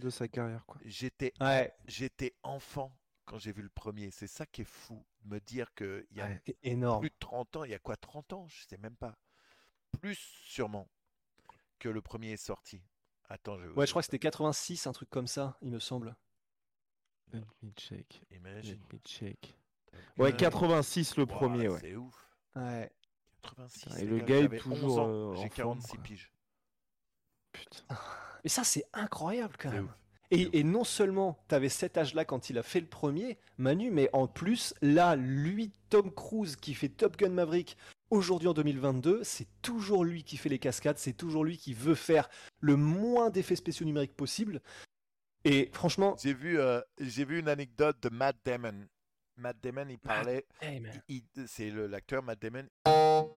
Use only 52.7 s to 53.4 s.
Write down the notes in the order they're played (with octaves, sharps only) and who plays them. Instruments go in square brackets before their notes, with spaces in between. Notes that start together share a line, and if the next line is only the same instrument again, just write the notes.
[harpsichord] D#3